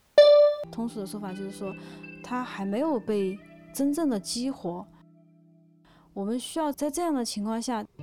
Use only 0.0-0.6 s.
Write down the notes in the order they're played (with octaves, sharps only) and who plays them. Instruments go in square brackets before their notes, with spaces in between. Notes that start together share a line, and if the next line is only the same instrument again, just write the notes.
[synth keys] D5